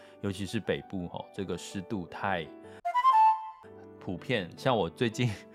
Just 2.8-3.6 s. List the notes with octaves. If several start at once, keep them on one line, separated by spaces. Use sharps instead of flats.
F5
B5
C6
A5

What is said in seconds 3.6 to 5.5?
普遍。像我最近